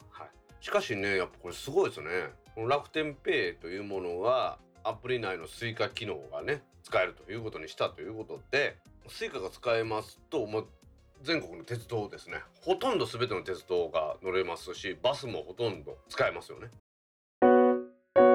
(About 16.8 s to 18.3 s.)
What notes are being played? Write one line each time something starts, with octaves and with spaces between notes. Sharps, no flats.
B3 F#4 C#5
B3 F#4 C#5